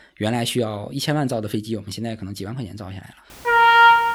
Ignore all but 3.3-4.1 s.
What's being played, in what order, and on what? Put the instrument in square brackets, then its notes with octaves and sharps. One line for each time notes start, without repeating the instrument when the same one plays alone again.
[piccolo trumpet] A#4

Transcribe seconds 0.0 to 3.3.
原来需要一千万造的飞机，我们现在可能几万块钱造下来了。